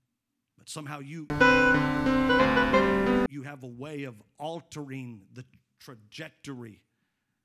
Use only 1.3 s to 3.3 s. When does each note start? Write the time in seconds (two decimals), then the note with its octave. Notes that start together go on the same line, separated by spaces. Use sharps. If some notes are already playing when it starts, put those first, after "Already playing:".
Already playing: D3
1.40 C4 B4
1.74 D3
2.06 C4
2.29 B4
2.39 D2 C5
2.57 B4
2.73 G3 C5
3.06 B3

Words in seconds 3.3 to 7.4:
you have a way of altering the trajectory,